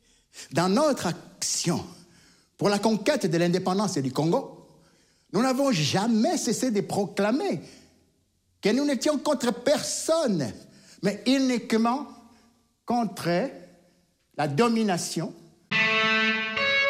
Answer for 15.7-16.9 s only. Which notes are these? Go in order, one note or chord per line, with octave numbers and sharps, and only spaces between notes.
A3
C#5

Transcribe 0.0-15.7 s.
dans notre action pour la conquête de l'indépendance du Congo, nous n'avons jamais cessé de proclamer que nous n'étions contre personne, mais uniquement contre la domination,